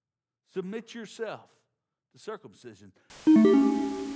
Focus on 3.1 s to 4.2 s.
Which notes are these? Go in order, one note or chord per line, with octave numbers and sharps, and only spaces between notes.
D#4
A3
G4
C#4